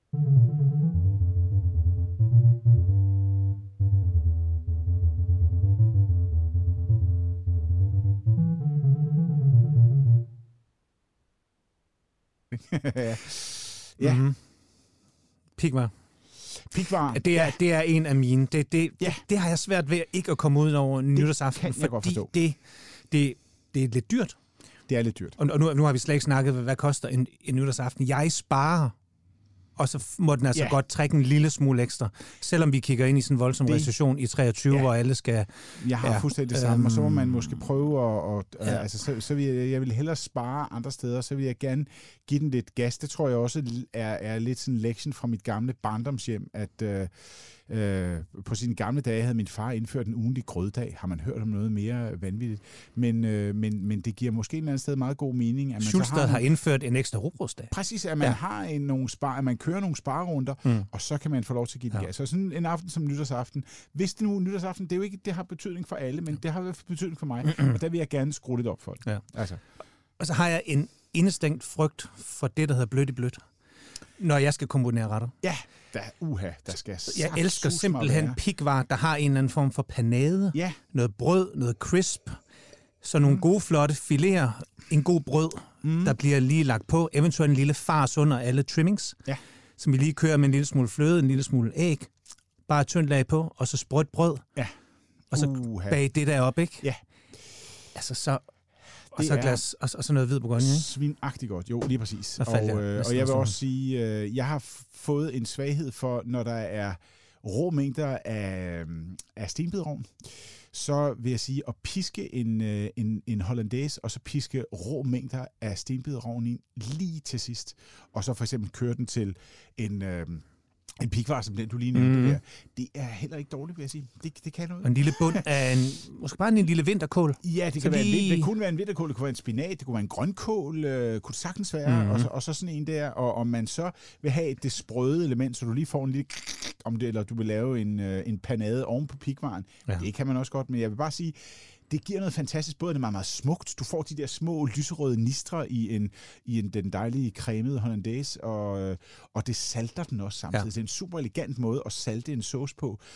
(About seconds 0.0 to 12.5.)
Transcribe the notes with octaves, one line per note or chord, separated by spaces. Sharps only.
D3
C#3
A#2
D3
C#3
D3
E3
F2
G2
F2
F2
G2
F2
E2
F2
F2
A2
A#2
A#2
A#2
F2
G2
G2
G2
F2
E2
E2
F2
E2
F2
E2
F2
F2
E2
F2
G2
A2
G2
F2
E2
F2
F2
F2
A2
F2
F2
E2
F2
G2
G2
G2
A2
E3
D3
C#3
D3
D3
E3
D3
C#3
A#2
D3
A#2
C#3
A#2